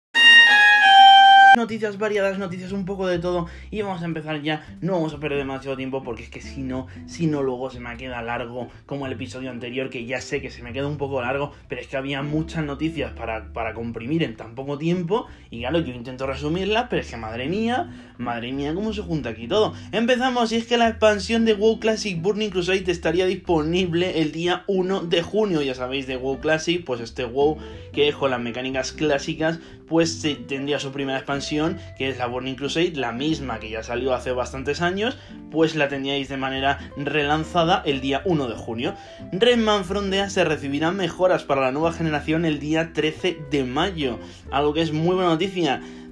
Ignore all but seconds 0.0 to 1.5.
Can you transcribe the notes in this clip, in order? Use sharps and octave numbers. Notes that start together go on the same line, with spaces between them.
A#5
G#5
G5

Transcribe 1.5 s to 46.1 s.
noticias variadas, noticias un poco de todo y vamos a empezar ya, no vamos a perder demasiado tiempo porque es que si no, si no luego se me queda largo como el episodio anterior que ya sé que se me queda un poco largo, pero es que había muchas noticias para, para comprimir en tan poco tiempo y claro, yo intento resumirlas, pero es que madre mía, madre mía cómo se junta aquí todo. Empezamos y es que la expansión de WoW Classic Burning Crusade estaría disponible el día 1 de junio, ya sabéis de WoW Classic, pues este WoW que con las mecánicas clásicas, pues tendría su primera expansión, que es la Burning Crusade, la misma que ya salió hace bastantes años, pues la tendríais de manera relanzada el día 1 de junio. Redman Frondea se recibirán mejoras para la nueva generación el día 13 de mayo, algo que es muy buena noticia